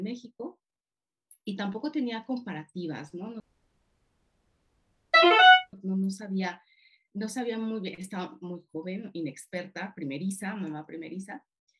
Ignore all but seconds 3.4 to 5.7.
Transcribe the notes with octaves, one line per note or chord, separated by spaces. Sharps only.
E5
F4
A4
F#5